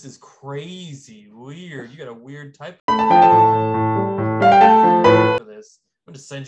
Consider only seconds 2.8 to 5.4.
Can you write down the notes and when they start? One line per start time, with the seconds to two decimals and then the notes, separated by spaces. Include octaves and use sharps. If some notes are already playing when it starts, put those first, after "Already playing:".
2.88 A3 B5
2.99 A5
3.10 F3 G5
3.22 A4 A5
3.31 A2
3.52 A2
3.74 A2
3.96 G3
4.18 A2
4.40 G3 F5
4.52 G5
4.61 A3 A4 A5
4.83 F3
5.04 A2 B4 B5